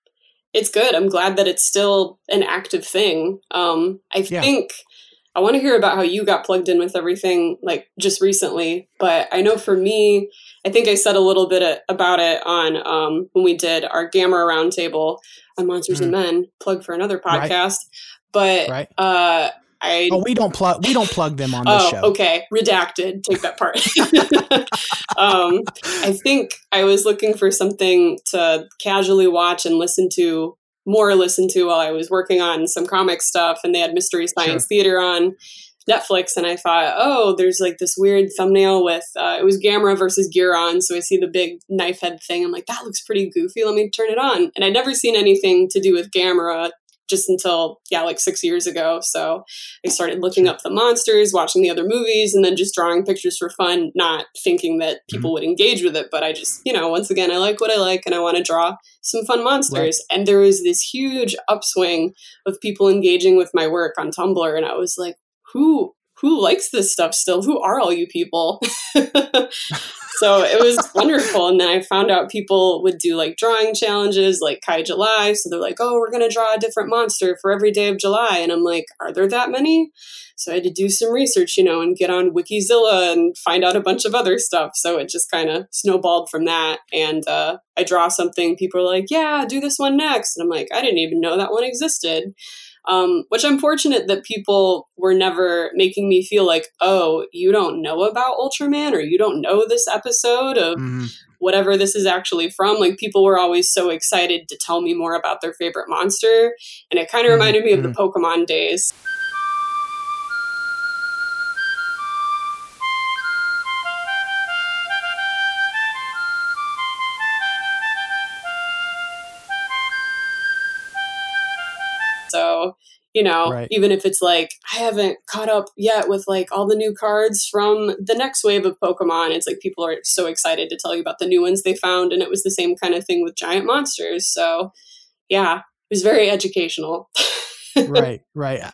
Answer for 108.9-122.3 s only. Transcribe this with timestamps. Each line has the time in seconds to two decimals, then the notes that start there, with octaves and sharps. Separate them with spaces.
109.05 G6
109.19 G6
109.33 D6
110.30 F6
111.56 G6
111.77 F6
111.98 D6
112.81 C6
113.17 G6
113.23 F6
113.65 C6
113.84 F5
114.06 G5
114.26 G5
114.47 F5
114.89 G5
115.02 F5
115.17 G5
115.73 A5
115.94 C6
116.14 F6
116.56 D6
116.77 C6
116.98 C6
117.19 A5
117.40 G5
117.60 G5
117.81 A5
117.96 G5
118.10 G5
118.43 F5
119.49 G5
119.69 C6
119.91 G6
120.95 G5
121.57 F5
121.78 G5
121.99 A5